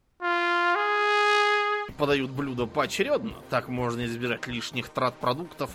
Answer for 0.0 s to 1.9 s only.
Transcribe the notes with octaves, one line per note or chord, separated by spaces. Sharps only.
F4
G#4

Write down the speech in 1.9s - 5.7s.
подают блюда поочередно, так можно избежать лишних трат продуктов,